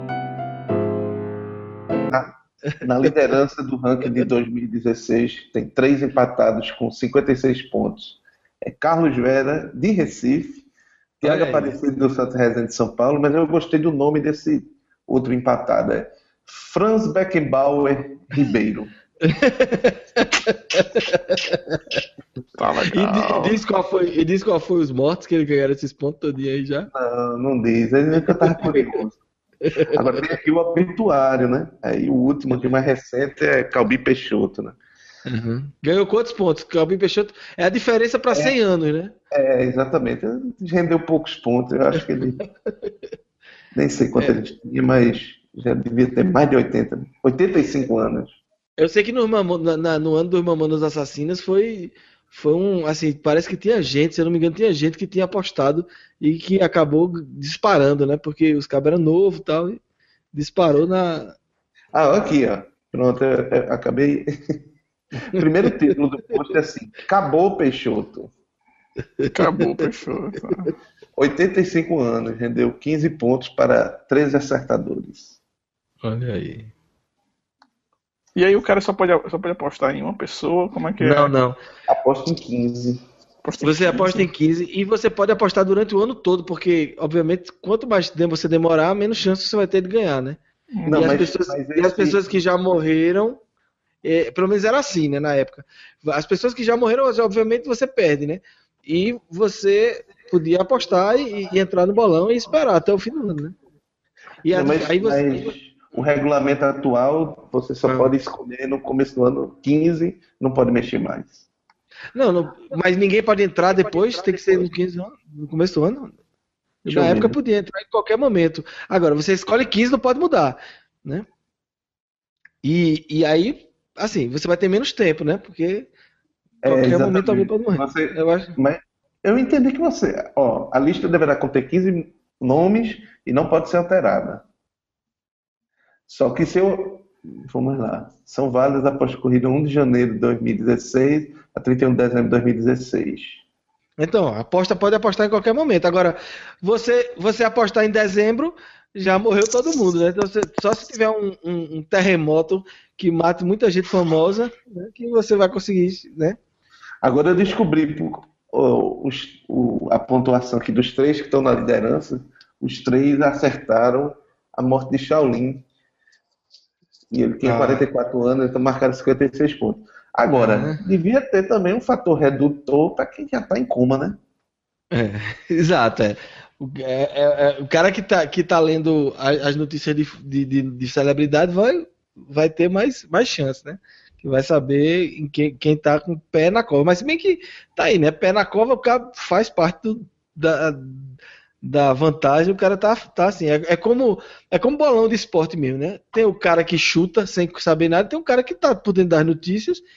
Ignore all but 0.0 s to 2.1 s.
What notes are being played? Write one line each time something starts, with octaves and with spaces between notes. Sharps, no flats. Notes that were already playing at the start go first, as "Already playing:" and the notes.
Already playing: C3 G3 B3
F#5
F5
G#2 F3 G#3 C4 E5
C#3 E3 A3 C4 E5